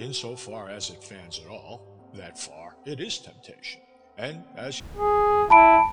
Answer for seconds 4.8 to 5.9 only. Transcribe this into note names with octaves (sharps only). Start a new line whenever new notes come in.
G#4
E4 A5 B5 D7